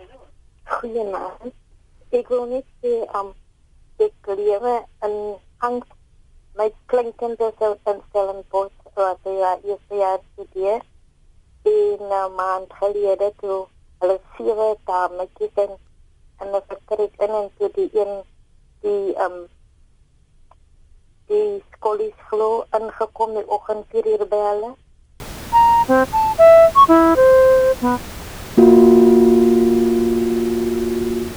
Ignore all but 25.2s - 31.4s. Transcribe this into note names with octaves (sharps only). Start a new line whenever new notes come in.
A#5
C4
A5
E5
C#6
E4
C5
B3
A#3 F4 F#4